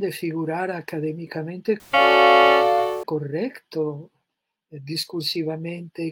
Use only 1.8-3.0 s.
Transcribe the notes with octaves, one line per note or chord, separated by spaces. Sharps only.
C#4 F#4 A4 D5 F5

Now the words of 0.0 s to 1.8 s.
de figurar académicamente